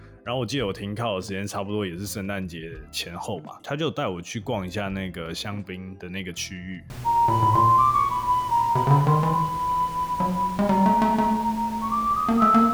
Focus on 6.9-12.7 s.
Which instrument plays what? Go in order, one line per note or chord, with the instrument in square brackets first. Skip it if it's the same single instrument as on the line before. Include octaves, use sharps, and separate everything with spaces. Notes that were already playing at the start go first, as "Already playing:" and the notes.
Already playing: [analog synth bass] B2
[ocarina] A#5
[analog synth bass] A#2 [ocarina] B5
[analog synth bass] A2
[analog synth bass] A#2 [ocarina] C6
[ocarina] D6
C#6
B5
B5
A#5
[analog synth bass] C3 [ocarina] B5
[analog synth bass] C#3
[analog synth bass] D3 [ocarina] B5
[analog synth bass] D#3 [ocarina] C6
[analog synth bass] E3 [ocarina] B5
[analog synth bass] F#3
G#3
[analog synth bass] G3 [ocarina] A#5
[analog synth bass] A3
A3
[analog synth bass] A3 [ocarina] A#5
[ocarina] A#5
A#5
C#6
D6
D#6
[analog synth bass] A#3
[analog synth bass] A3 [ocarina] E6
[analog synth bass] A#3